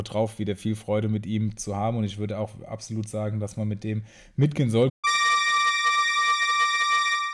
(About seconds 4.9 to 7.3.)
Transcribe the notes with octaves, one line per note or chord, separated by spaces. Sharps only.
D6 A#6